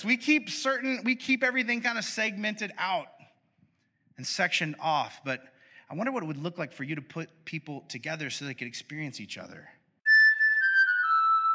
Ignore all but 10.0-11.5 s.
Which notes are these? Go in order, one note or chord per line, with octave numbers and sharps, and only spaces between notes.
A6
A6
A6
G6
G6
F#6
E6